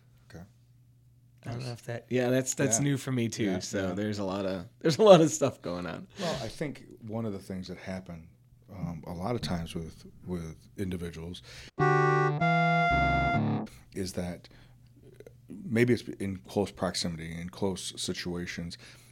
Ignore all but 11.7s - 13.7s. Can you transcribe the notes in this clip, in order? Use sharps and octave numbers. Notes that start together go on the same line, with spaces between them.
D3 F#4 G4
E3 F5
C2 C3 D#3
A2 D3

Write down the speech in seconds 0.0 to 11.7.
Okay. I don't know if that. Yeah, that's that's Yeah. new for me too. Yeah, so yeah. there's a lot of there's a lot of stuff going on. Well, I think one of the things that happen um, a lot of times with with individuals